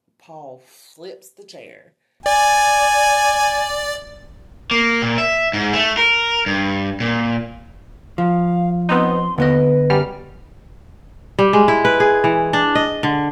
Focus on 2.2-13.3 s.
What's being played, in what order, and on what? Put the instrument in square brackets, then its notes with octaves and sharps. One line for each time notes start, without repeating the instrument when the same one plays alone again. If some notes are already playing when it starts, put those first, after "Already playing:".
[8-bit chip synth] D5 [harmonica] G#5
[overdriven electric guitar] A#3
A#2
E5
G#2
A3
A#4
G2
A#2
[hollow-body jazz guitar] F3 [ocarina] F5
[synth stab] B3 C4 D#4 [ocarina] C6
[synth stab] D#2 [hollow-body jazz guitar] D3 B3 D#5 [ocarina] B4
[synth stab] F#2 G3 F6
[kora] G3
G#3
E4
B4
G#4
E3
D4
D#5
D3